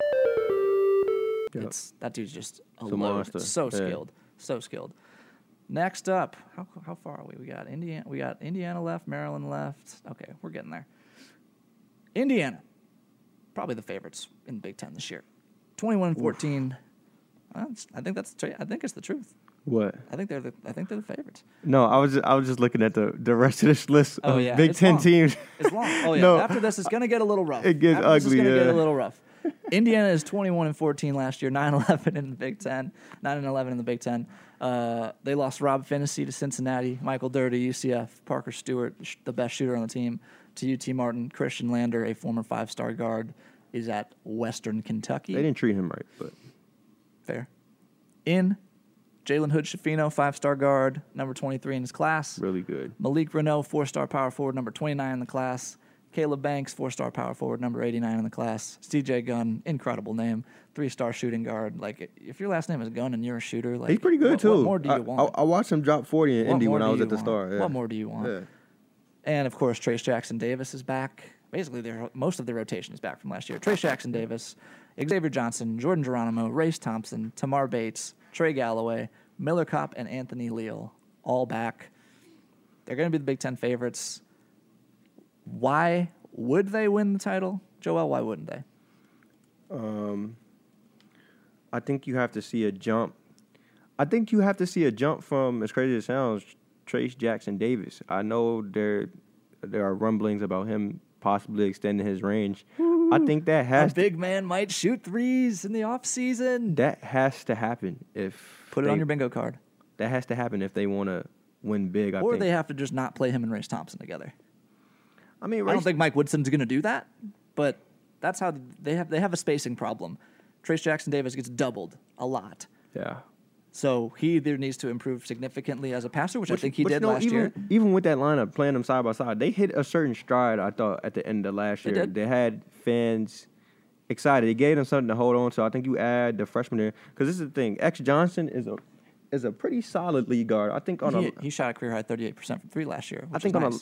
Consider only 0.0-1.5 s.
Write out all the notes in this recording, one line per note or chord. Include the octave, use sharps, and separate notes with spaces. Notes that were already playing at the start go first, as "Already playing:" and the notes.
D5
C5
A#4
A4
G4
A4